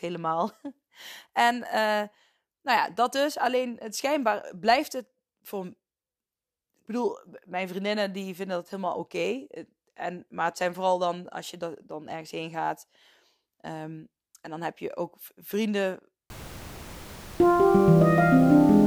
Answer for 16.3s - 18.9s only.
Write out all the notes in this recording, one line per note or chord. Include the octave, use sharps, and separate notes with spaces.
F4
G4
G3
E3
D#5
F5
C4
D4
G#3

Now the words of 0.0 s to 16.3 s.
helemaal. en uh, nou ja, dat dus. Alleen het schijnbaar blijft het voor. Ik bedoel, mijn vriendinnen die vinden dat helemaal oké. En, maar het zijn vooral dan als je dan ergens heen gaat. Um, en dan heb je ook vrienden,